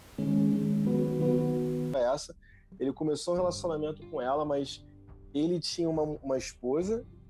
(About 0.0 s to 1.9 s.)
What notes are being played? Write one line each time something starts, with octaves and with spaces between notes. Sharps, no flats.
D#3 G#3 C#4
D#3 G#3 C#4
D#3 F#3 B3 F#4 B4
D#3 F#3 B3 F#4 B4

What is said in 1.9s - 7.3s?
a essa, ele começou um relacionamento com ela, mas ele tinha uma, uma esposa